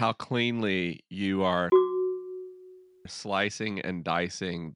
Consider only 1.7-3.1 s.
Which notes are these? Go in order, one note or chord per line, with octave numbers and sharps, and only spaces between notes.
F#4 D6